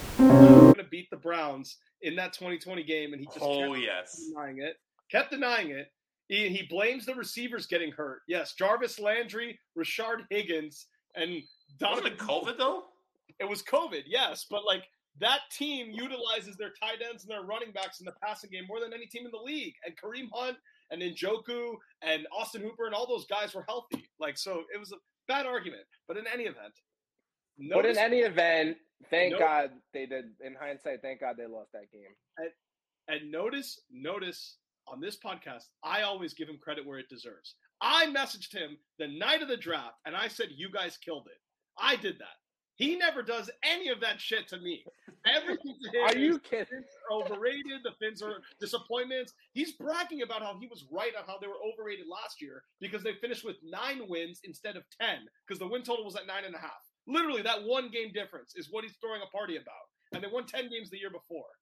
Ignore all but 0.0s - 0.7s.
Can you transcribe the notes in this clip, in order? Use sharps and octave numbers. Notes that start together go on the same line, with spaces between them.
C4
C3 C#4
C4
D#3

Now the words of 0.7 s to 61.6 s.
going to beat the Browns in that 2020 game, and he just Oh kept yes. denying it. Kept denying it. He, he blames the receivers getting hurt. Yes, Jarvis Landry, Rashard Higgins, and Wasn't Donovan. it COVID though? It was COVID, yes, but like that team utilizes their tight ends and their running backs in the passing game more than any team in the league. And Kareem Hunt and Njoku and Austin Hooper and all those guys were healthy. Like so, it was a bad argument. But in any event, But in any event, thank Nope. God they did. In hindsight, thank God they lost that game. and notice, notice on this podcast, I always give him credit where it deserves. I messaged him the night of the draft, and I said, "You guys killed it." I did that. He never does any of that shit to me. Everything to him Are you kidding? Are overrated. The Finns are disappointments. He's bragging about how he was right on how they were overrated last year because they finished with nine wins instead of ten because the win total was at nine and a half. Literally, that one game difference is what he's throwing a party about, and they won ten games the year before.